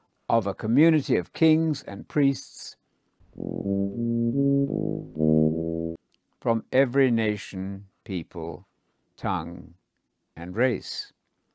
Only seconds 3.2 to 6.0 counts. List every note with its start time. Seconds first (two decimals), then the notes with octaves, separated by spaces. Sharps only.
3.36 F1
3.64 G2
3.94 A#2
4.33 C#3
4.68 G#1
5.17 D#2
5.51 E2